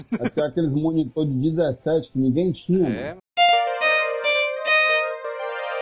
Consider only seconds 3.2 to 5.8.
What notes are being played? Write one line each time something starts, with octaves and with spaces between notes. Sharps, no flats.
F5
A#4 D5
C5
D#5
A#4
C5 D5
C5
C5
C5 D#5
C5 D#5
A#4
C5
A#4 D5
G5
F5
D#5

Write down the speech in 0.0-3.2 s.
até aqueles monitor de 17 que ninguém tinha, É, mano.